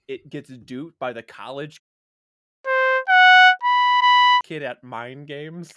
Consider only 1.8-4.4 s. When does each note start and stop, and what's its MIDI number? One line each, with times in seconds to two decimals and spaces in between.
2.67 2.99 72
3.09 3.51 78
3.64 4.01 83
4.01 4.39 83